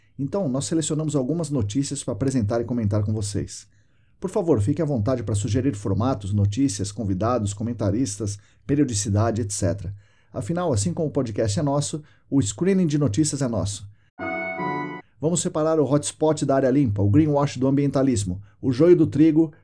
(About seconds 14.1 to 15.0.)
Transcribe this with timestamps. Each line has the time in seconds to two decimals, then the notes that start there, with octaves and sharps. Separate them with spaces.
14.19 F#2 E4 F#5 D#6
14.58 D3 F3 F#3 B5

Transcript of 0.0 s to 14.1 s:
Então, nós selecionamos algumas notícias para apresentar e comentar com vocês. Por favor, fique à vontade para sugerir formatos, notícias, convidados, comentaristas, periodicidade, etc. Afinal, assim como o podcast é nosso, o Screening de Notícias é nosso.